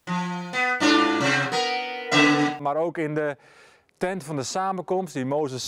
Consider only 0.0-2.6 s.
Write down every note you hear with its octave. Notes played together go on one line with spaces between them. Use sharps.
F3
B3
G#2 D4 F4
C3 C4
B3 A#4
C#3 B3 E5